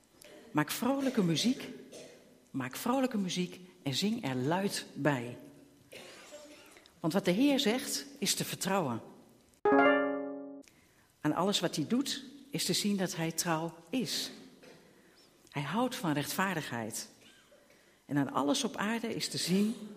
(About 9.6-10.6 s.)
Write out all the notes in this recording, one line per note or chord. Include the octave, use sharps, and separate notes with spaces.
G#4
C#4
F5
D5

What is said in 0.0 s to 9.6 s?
Maak vrolijke muziek. Maak vrolijke muziek en zing er luid bij. Want wat de Heer zegt, is te vertrouwen.